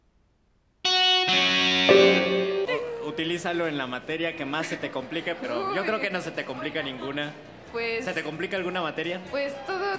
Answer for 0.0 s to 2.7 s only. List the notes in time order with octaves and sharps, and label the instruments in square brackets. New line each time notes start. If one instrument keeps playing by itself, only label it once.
[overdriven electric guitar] F#4
F#3 C#4
[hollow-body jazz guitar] G4 C5 D5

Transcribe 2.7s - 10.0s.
U- utilízalo en la materia que más se te complique, pero yo creo que no se te complica ninguna. Pues, ¿Se te complica alguna materia? pues todo